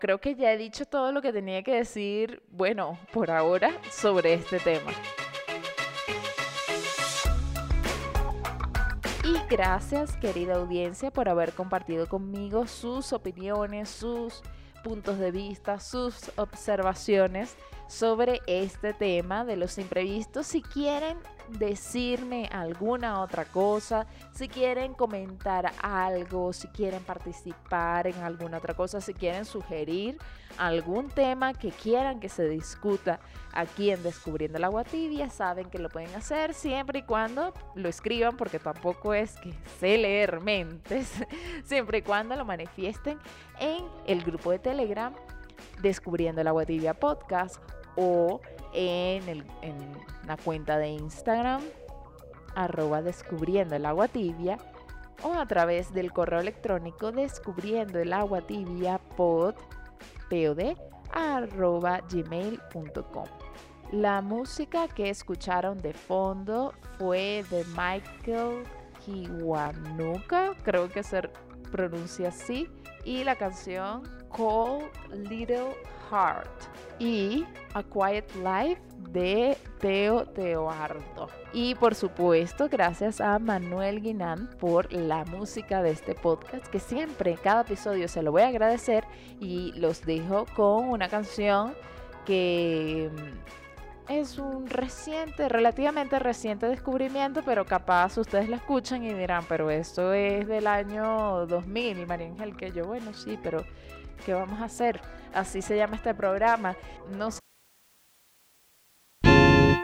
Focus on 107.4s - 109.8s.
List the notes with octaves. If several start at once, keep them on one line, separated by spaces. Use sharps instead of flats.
G1 E2 C#3 F4 A5